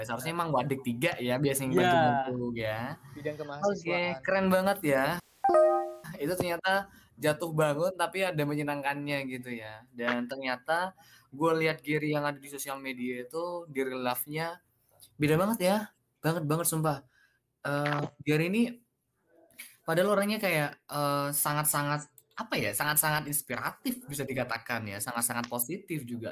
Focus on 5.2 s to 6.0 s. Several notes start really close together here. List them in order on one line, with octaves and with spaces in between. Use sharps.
G5 F4 D#5